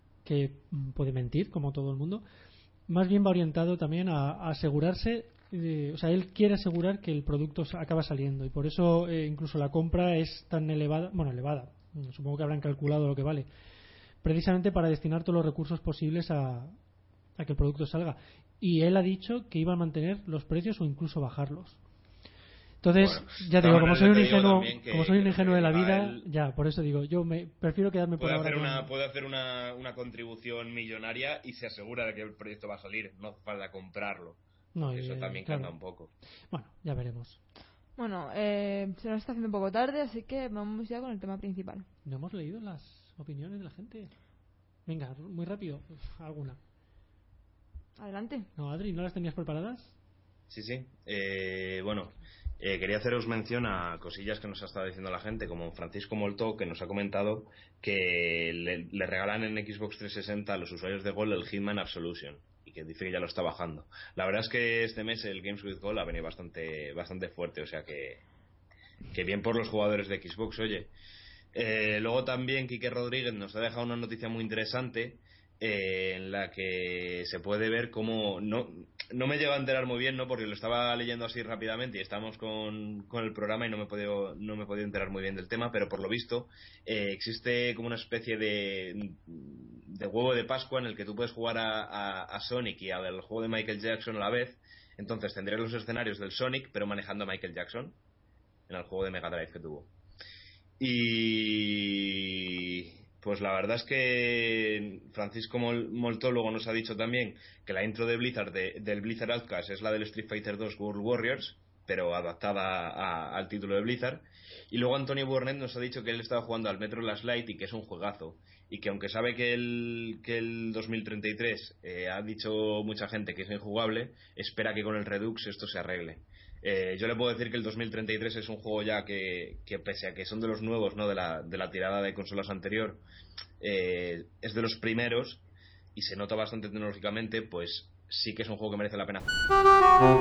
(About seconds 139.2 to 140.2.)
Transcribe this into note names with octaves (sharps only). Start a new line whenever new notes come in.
F#6
G4
G4
F#4
C3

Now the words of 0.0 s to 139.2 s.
que puede mentir como todo el mundo, más bien va orientado también a, asegurarse, eh, o sea, él quiere asegurar que el producto acaba saliendo y por eso eh, incluso la compra es tan elevada, bueno, elevada, mm, supongo que habrán calculado lo que vale, precisamente para destinar todos los recursos posibles a, a que el producto salga. Y él ha dicho que iba a mantener los precios o incluso bajarlos. Entonces, Bueno, ya digo, como soy un ingenuo, que- como soy un ingenuo de la vida, ya, por eso digo, yo me prefiero quedarme por ahora hacer, con- una, puede hacer una, una contribución millonaria y se asegura de que el proyecto va a salir, no falta comprarlo. No, Eso eh, también claro. canta un poco. Bueno, ya veremos. Bueno, eh, se nos está haciendo un poco tarde, así que vamos ya con el tema principal. No hemos leído las opiniones de la gente. Venga, muy rápido, alguna. Adelante. No, Adri, ¿no las tenías preparadas? Sí, sí. Eh, bueno, eh, quería haceros mención a cosillas que nos ha estado diciendo la gente, como Francisco Molto, que nos ha comentado que le, le regalan en Xbox 360 a los usuarios de Gold el Hitman Absolution y que dice que ya lo está bajando. La verdad es que este mes el Games with Gold ha venido bastante, bastante fuerte, o sea que, que bien por los jugadores de Xbox, oye. Eh, luego también Quique Rodríguez nos ha dejado una noticia muy interesante eh, en la que se puede ver cómo no, no me llevo a enterar muy bien, ¿no? Porque lo estaba leyendo así rápidamente y estamos con, con el programa y no me he podido, no me he enterar muy bien del tema, pero por lo visto eh, existe como una especie de, de huevo de Pascua en el que tú puedes jugar a, a, Sonic y al juego de Michael Jackson a la vez. Entonces tendré los escenarios del Sonic, pero manejando a Michael Jackson en el juego de Mega Drive que tuvo. Y pues la verdad es que Francisco Molto luego nos ha dicho también que la intro de Blizzard del Blizzard Outcast es la del Street Fighter 2 World Warriors, pero adaptada al título de Blizzard. Y luego Antonio Burnett nos ha dicho que él estaba jugando al Metro Last Light y que es un juegazo. Y que aunque sabe que el, que el 2033 eh, ha dicho mucha gente que es injugable, espera que con el Redux esto se arregle. Eh, yo le puedo decir que el 2033 es un juego ya que, pese a que son de los nuevos, ¿no? De la, de la tirada de consolas anterior, eh, es de los primeros y se nota bastante tecnológicamente, pues sí que es un juego que merece la pena